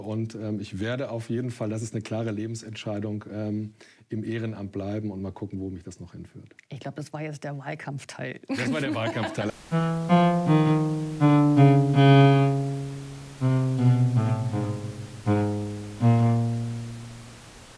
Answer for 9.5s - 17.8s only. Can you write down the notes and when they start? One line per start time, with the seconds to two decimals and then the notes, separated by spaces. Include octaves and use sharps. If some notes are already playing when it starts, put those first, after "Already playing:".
9.72 E3
10.09 F3
10.47 D#3
11.21 D3
11.57 C#3
11.95 C#3
13.41 C3
13.78 B2
14.16 A2
14.53 G#2
15.27 G#2
16.01 A#2